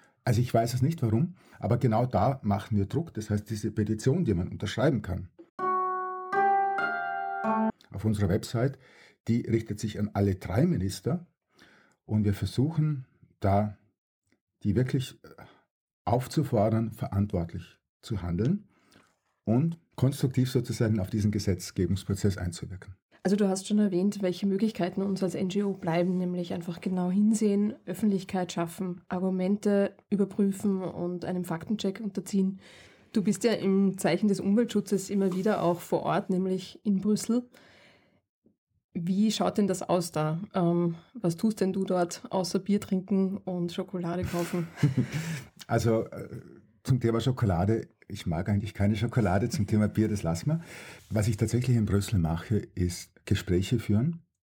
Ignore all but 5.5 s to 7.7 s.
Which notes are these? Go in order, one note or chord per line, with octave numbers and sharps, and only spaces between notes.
F#4
G4
F5
A3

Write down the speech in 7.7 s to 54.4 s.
auf unserer Website, die richtet sich an alle drei Minister und wir versuchen da die wirklich äh, aufzufordern, verantwortlich zu handeln und konstruktiv sozusagen auf diesen Gesetzgebungsprozess einzuwirken. Also du hast schon erwähnt, welche Möglichkeiten uns als NGO bleiben, nämlich einfach genau hinsehen, Öffentlichkeit schaffen, Argumente überprüfen und einem Faktencheck unterziehen. Du bist ja im Zeichen des Umweltschutzes immer wieder auch vor Ort, nämlich in Brüssel. Wie schaut denn das aus da? Ähm, was tust denn du dort außer Bier trinken und Schokolade kaufen? Also äh, zum Thema Schokolade. Ich mag eigentlich keine Schokolade. Zum Thema Bier, das lassen wir. Was ich tatsächlich in Brüssel mache, ist Gespräche führen